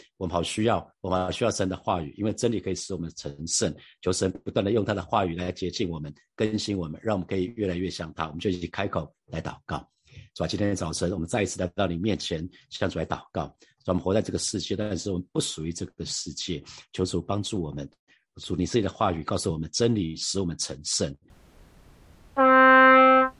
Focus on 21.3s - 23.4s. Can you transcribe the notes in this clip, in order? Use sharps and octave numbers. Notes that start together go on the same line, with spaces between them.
C4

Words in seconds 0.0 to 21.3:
我们好需要，我们好需要神的话语，因为真理可以使我们成圣。求神不断的用他的话语来洁净我们、更新我们，让我们可以越来越像他。我们就一起开口来祷告，是吧？今天的早晨，我们再一次来到你面前，向主来祷告。我们活在这个世界，但是我们不属于这个世界。求主帮助我们，主，你自己的话语告诉我们，真理使我们成圣，